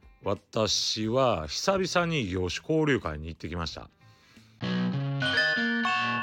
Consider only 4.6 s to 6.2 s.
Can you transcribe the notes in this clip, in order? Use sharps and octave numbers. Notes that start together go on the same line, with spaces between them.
B2 F#3
C#3
C4 D#5 F#6 G7
A#4 D#5 G#6 A6
A#3
A#2 F#5 C#6 E7 F7